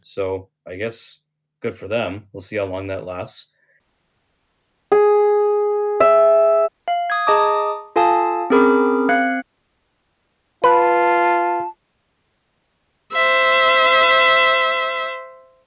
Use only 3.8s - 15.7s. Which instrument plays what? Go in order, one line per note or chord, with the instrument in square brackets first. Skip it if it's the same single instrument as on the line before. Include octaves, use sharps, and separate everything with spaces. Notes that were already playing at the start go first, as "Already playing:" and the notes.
[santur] G#4
E5
[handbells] F5
D#6 G#6
G#4 D#5 A5 A#5 D6 D#6
F4 A4 F5 G#5 A5 D#6
C4 C#4 G#4 A#4 B5 D6
C4 F5 F#6 G#6 C#7
[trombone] F4 [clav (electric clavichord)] B4 [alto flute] A5
[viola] C5 E5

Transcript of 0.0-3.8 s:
So, I guess good for them. We'll see how long that lasts.